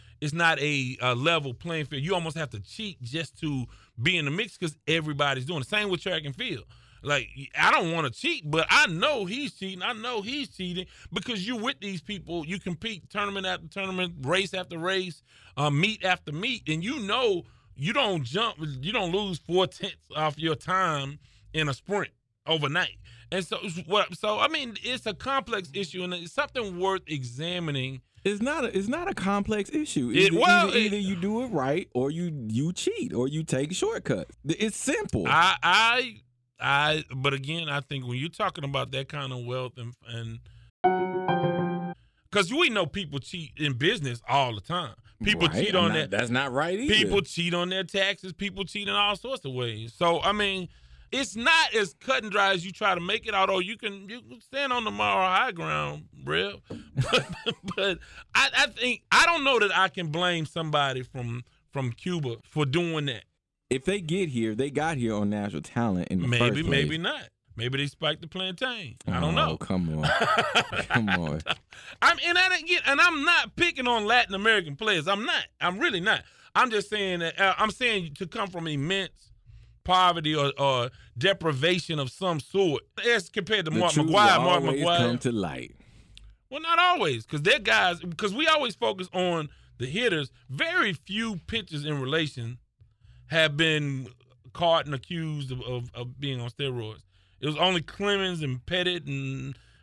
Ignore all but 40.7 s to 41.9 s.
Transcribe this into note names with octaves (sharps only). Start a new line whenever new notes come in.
F#3 F#5
F#3
F#3
F3 G5
F3
F3